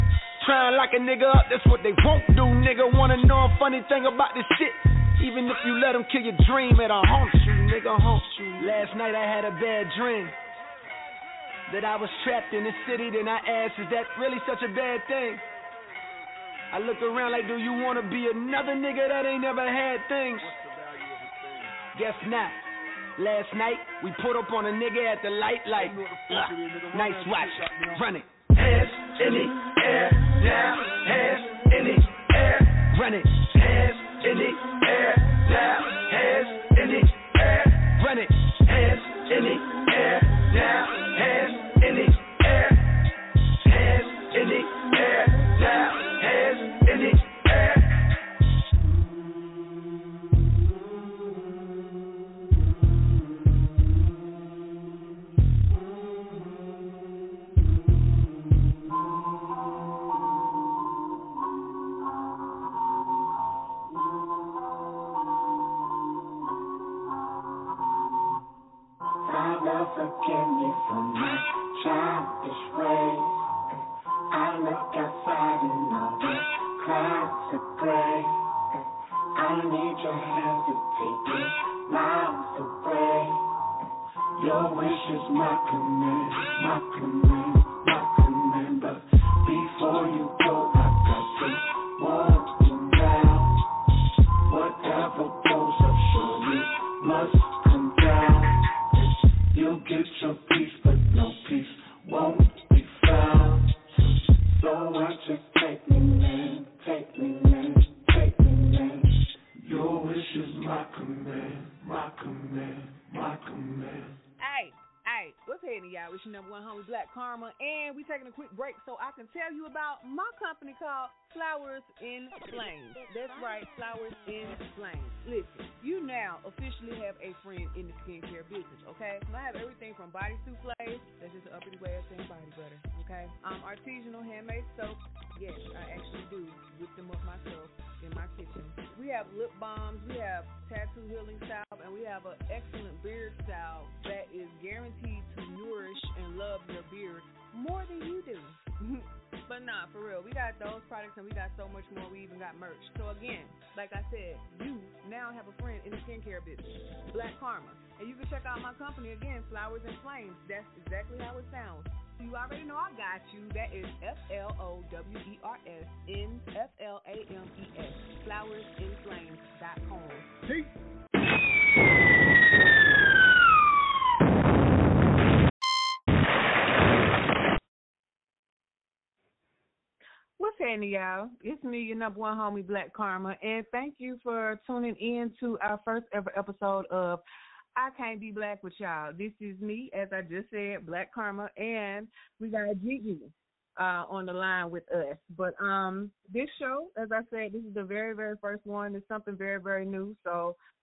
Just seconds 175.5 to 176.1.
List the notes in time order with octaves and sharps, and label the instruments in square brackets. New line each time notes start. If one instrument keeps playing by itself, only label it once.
[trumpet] C6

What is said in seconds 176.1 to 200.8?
What's happening, y'all? It's me, your number one homie, BlaqKharma, and thank you for tuning in to our first ever episode of I Can't Be Black with Y'all. This is me, as I just said, BlaqKharma, and we got Gigi uh, on the line with us. But um, this show, as I said, this is the very, very first one. It's something very, very new. So